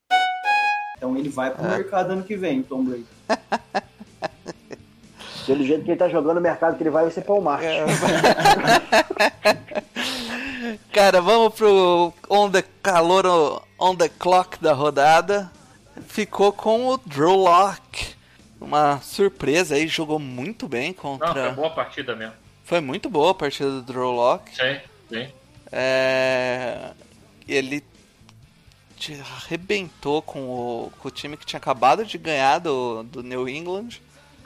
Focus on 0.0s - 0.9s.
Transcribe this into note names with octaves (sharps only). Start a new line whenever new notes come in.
F#5
G#5